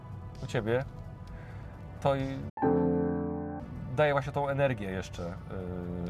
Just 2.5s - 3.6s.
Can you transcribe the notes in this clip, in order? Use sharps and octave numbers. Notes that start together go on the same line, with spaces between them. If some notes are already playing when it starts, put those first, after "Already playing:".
A5
F2 D3 A3 C4 G5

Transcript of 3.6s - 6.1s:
daje właśnie tą energię jeszcze e,